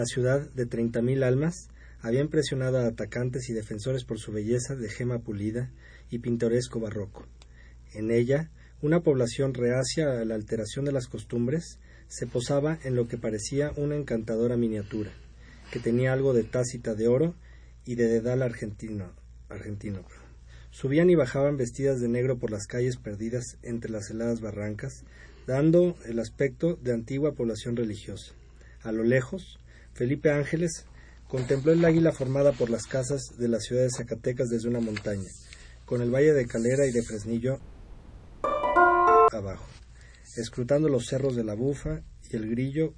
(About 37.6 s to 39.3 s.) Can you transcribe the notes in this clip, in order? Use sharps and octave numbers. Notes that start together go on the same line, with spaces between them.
D5
B5
F4
A4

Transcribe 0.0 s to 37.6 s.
ciudad, de 30.000 almas, había impresionado a atacantes y defensores por su belleza de gema pulida y pintoresco barroco. En ella, una población reacia a la alteración de las costumbres se posaba en lo que parecía una encantadora miniatura, que tenía algo de tácita de oro y de dedal argentino. argentino. Subían y bajaban vestidas de negro por las calles perdidas entre las heladas barrancas, dando el aspecto de antigua población religiosa. A lo lejos, Felipe Ángeles contempló el águila formada por las casas de la ciudad de Zacatecas desde una montaña, con el valle de Calera y de Fresnillo